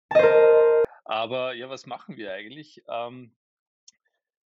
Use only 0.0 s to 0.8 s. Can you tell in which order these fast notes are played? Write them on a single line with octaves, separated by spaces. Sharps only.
A5 D#5 C5 A#4